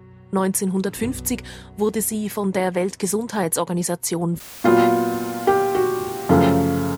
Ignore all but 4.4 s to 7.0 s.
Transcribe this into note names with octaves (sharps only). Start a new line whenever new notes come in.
A#2 F#3 B3 F4
G4
F#4
F#2 C#3 F3 A3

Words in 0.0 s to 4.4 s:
1950 wurde sie von der Weltgesundheitsorganisation